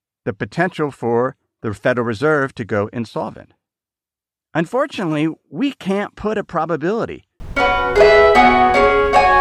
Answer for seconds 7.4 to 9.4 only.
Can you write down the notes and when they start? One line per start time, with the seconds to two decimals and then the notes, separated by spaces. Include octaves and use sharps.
7.56 C#4 F#4 B4
7.96 G#4 B4 E5
8.35 B3 F#4 C#5 G#5
8.74 C#4 G#4 C#5
9.13 F#4 C#5 G#5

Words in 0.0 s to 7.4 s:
the potential for the Federal Reserve to go insolvent. Unfortunately, we can't put a probability